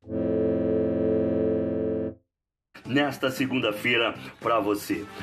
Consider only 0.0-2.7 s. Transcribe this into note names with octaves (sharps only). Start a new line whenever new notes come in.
F2 A2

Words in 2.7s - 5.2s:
nesta segunda-feira para você.